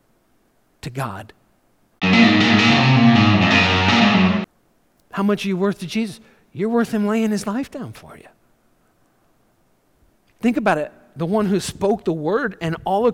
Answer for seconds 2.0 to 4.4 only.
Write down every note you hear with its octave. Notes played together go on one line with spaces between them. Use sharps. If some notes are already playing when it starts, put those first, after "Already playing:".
F#2
A#2
G#2
A#2
G#2
A#2
C#3
C3
A#2
G#2
F#2
F2
F#2
A#2
G#2
F#2